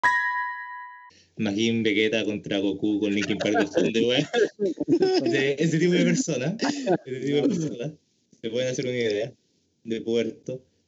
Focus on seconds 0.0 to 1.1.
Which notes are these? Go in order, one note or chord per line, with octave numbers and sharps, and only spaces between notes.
B5 G#6 A#6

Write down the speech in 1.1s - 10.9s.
Majin Vegeta contra Goku con Linkin Park de fondo, weón. De ese tipo de personas. Ese tipo de personas. Se pueden hacer una idea de puerto.